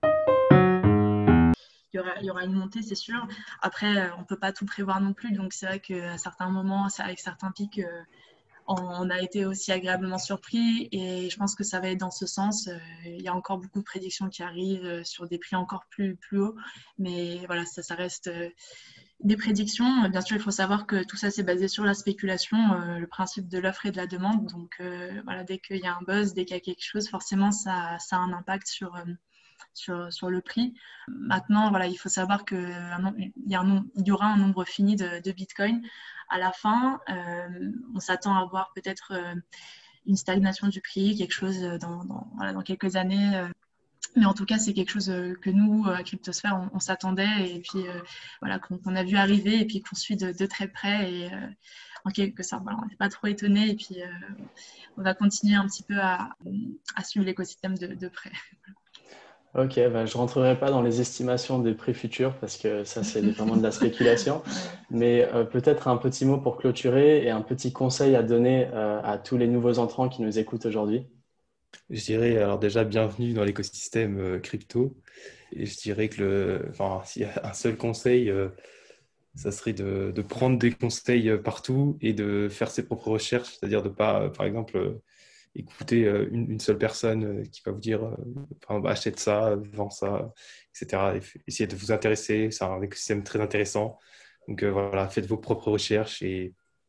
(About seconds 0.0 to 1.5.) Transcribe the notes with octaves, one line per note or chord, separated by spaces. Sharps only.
D#5
C5
F#3
G#2
E2